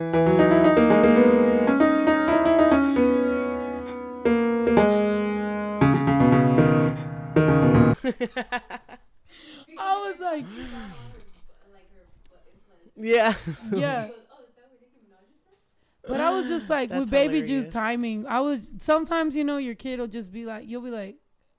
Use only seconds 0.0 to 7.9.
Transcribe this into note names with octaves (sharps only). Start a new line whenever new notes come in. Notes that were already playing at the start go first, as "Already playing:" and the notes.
Already playing: E3
E3
F#3
D#4
E4
D#4
A#3
G#3
A#3
B3
C#4
D#4
D#4
E4
D#4
E4
D#4
C#4
B3
A#3
A#3
G#3
C#3
C#3
C#3
B2
C#3
D#3
D#3
C#3
B2
A#2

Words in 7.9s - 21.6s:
I was like, like her butt implants. yeah, yeah. He goes, "Oh, is that where Nicki Minaj is from?" But I was just like That's with baby hilarious. juice timing. I was sometimes you know your kid will just be like you'll be like,